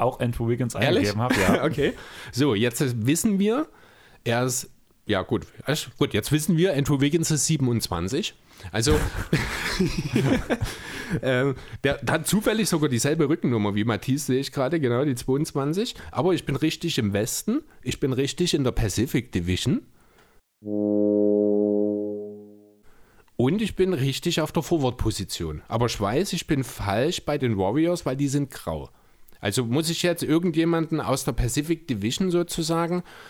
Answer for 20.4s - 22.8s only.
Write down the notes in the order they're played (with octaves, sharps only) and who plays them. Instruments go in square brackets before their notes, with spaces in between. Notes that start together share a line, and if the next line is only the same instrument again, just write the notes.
[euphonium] G#2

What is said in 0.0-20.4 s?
auch Andrew Wiggins eingegeben habe? Ja. okay. So, jetzt wissen wir, er ist. Ja, gut. Gut, jetzt wissen wir, Andrew Wiggins ist 27. Also, ähm, der, der hat zufällig sogar dieselbe Rückennummer wie Matisse, sehe ich gerade, genau, die 22. Aber ich bin richtig im Westen, ich bin richtig in der Pacific Division